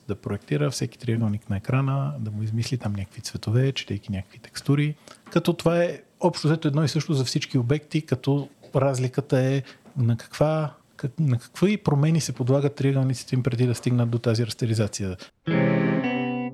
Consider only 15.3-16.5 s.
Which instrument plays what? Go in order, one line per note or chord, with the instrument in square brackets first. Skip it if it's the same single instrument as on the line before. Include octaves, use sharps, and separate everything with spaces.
[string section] C3 C#4 [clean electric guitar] E3 G#3
[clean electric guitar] B3